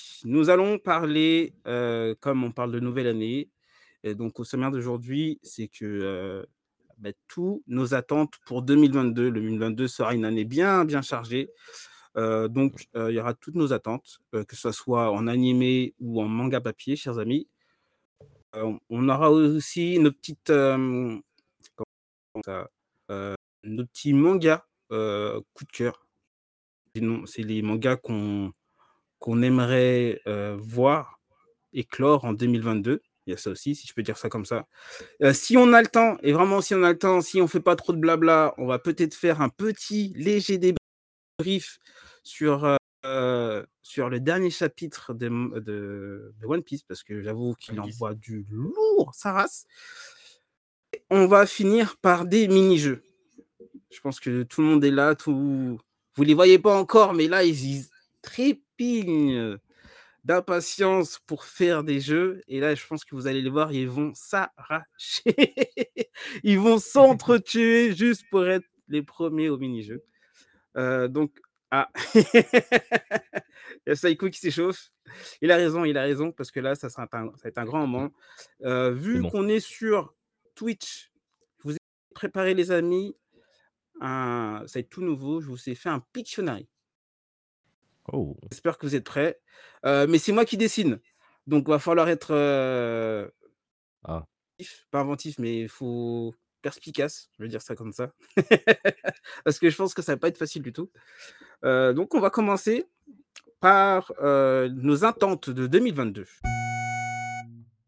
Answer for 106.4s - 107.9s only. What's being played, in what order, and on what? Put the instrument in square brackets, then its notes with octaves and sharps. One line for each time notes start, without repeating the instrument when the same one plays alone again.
[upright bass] A#2 [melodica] F#5